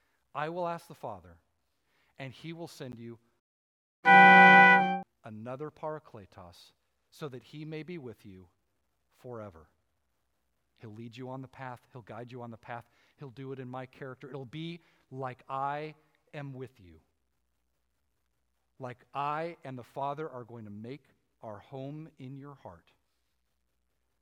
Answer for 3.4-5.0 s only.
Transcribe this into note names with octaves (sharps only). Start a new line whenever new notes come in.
F#3 B4 G5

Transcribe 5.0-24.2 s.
another parakletos so that he may be with you forever. He'll lead you on the path, He'll guide you on the path, He'll do it in my character. It'll be like I am with you. Like I and the Father are going to make our home in your heart.